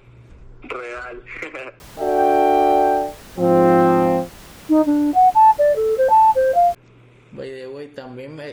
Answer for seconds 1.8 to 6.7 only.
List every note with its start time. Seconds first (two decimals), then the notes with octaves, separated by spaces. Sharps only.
1.99 D4 F#4 A4 D5 E5 G5
3.37 G#2 F3 C4
4.69 D#4
4.86 D4
5.14 F#5
5.34 A5
5.59 D5
5.76 A4
5.97 C5
6.10 A5
6.35 C5
6.55 F5